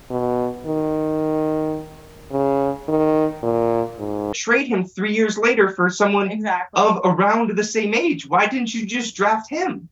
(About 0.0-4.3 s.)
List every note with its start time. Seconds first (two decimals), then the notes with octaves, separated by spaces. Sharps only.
0.10 B2
0.67 D#3
2.32 C#3
2.88 D#3
3.43 A#2
3.99 G#2